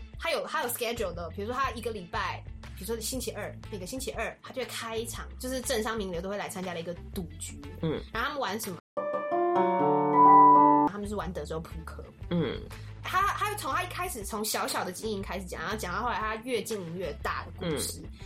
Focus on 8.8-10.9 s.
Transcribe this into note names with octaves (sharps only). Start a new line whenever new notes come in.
D5
D5
F4
F#3
D3
B5
G4
D4